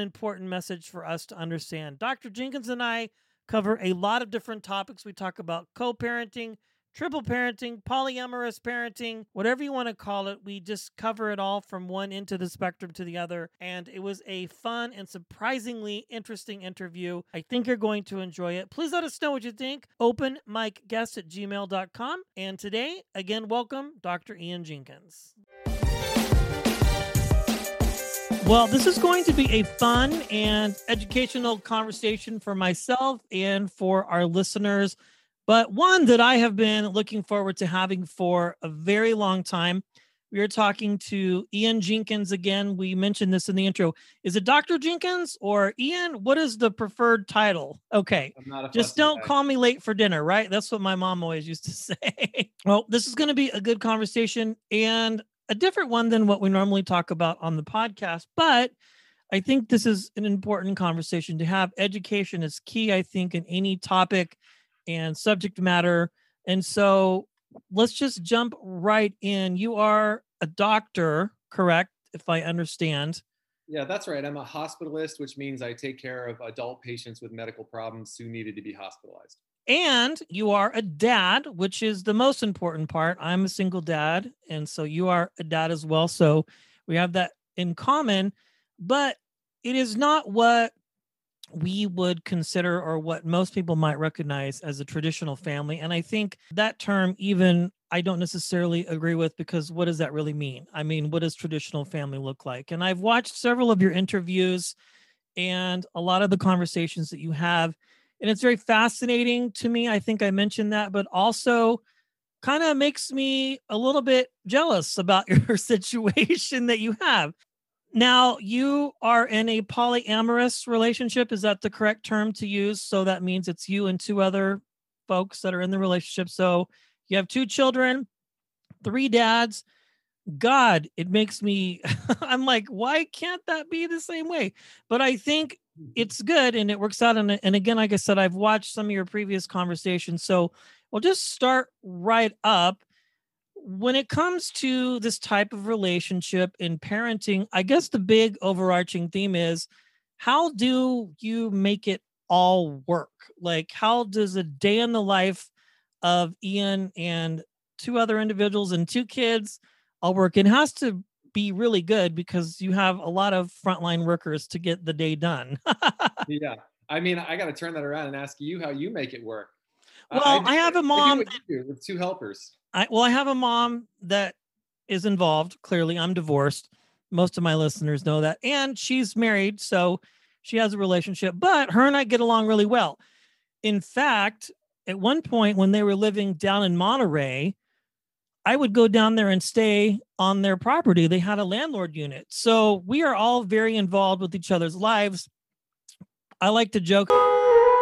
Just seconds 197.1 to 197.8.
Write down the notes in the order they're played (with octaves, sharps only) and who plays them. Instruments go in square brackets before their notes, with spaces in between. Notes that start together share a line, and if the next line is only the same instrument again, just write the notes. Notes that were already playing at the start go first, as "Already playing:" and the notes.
Already playing: [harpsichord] G#4 [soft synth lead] B4
[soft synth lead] B4
A#4
B4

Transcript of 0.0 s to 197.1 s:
important message for us to understand. Dr. Jenkins and I cover a lot of different topics. We talk about co parenting, triple parenting, polyamorous parenting, whatever you want to call it. We just cover it all from one end of the spectrum to the other. And it was a fun and surprisingly interesting interview. I think you're going to enjoy it. Please let us know what you think. Open mic guest at gmail.com. And today, again, welcome Dr. Ian Jenkins. Well, this is going to be a fun and educational conversation for myself and for our listeners but one that I have been looking forward to having for a very long time. We are talking to Ian Jenkins again. We mentioned this in the intro. Is it Dr. Jenkins or Ian? What is the preferred title? Okay. Just don't guy. call me late for dinner, right? That's what my mom always used to say. well, this is going to be a good conversation and a different one than what we normally talk about on the podcast. But I think this is an important conversation to have. Education is key, I think, in any topic and subject matter. And so let's just jump right in. You are a doctor, correct? If I understand. Yeah, that's right. I'm a hospitalist, which means I take care of adult patients with medical problems who needed to be hospitalized. And you are a dad, which is the most important part. I'm a single dad. And so you are a dad as well. So we have that in common. But it is not what we would consider or what most people might recognize as a traditional family. And I think that term, even I don't necessarily agree with because what does that really mean? I mean, what does traditional family look like? And I've watched several of your interviews and a lot of the conversations that you have. And it's very fascinating to me. I think I mentioned that, but also kind of makes me a little bit jealous about your situation that you have. Now, you are in a polyamorous relationship. Is that the correct term to use? So that means it's you and two other folks that are in the relationship. So you have two children, three dads. God, it makes me, I'm like, why can't that be the same way? But I think it's good and it works out. And, and again, like I said, I've watched some of your previous conversations. So we'll just start right up when it comes to this type of relationship in parenting, I guess the big overarching theme is how do you make it all work? Like, how does a day in the life of Ian and two other individuals and two kids all work? It has to be really good because you have a lot of frontline workers to get the day done. yeah. I mean, I got to turn that around and ask you how you make it work. Well, I, I, I have a mom with two helpers. I well, I have a mom that is involved. Clearly, I'm divorced. Most of my listeners know that, and she's married, so she has a relationship. But her and I get along really well. In fact, at one point when they were living down in Monterey, I would go down there and stay on their property. They had a landlord unit. So we are all very involved with each other's lives. I like to joke